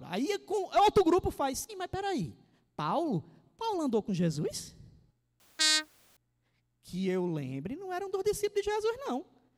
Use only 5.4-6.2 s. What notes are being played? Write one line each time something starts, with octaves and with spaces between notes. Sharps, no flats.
D#4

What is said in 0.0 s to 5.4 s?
Aí com, outro grupo faz, sim, mas peraí. Paulo? Paulo andou com Jesus?